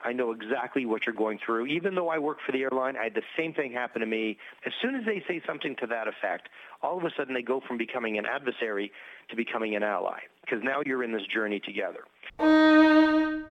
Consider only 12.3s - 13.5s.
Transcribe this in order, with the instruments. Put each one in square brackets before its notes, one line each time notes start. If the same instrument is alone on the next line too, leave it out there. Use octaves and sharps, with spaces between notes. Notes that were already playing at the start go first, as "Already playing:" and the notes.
[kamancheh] D#4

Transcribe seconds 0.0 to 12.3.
I know exactly what you're going through. Even though I work for the airline, I had the same thing happen to me." As soon as they say something to that effect, all of a sudden they go from becoming an adversary to becoming an ally because now you're in this journey together.